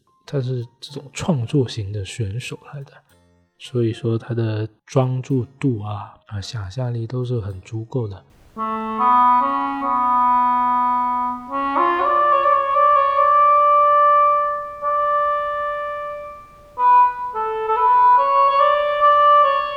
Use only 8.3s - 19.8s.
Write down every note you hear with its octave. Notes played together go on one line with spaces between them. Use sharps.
A3
B3
C#4
B3
C#4
F4
C#5
D5
C#5
D5
C#5
D5
C#5
D5
D5
B4
A4
A4
B4
C#5
C#5
D5
D5
C#5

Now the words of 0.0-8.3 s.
他是这种创作型的选手来的，所以说他的专注度啊啊想象力都是很足够的。